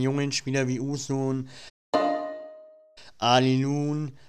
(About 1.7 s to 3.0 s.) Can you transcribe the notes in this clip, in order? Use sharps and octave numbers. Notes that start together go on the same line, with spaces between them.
D4 F4 D#5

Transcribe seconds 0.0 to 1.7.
jungen Spieler wie Usun,